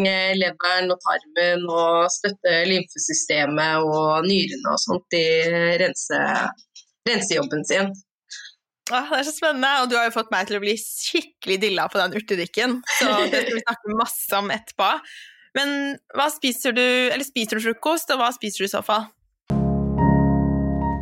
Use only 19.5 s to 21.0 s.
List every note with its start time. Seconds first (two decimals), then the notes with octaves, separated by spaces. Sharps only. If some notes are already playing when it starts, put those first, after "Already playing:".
Already playing: C#2 C#3 F3 G#3
19.97 C#2 C#3 F3 G#3 A#5
20.81 A#5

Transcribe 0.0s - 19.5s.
eh, leveren og tarmen og støtte lymfesystemet og nyrene og sånt i rense, rensejobben sin. Ah, det er så spennende, og du har jo fått meg til å bli skikkelig dilla på den urtedrikken. Så det skal vi snakke masse om etterpå. Men hva spiser du, eller spiser du frokost, og hva spiser du i så fall?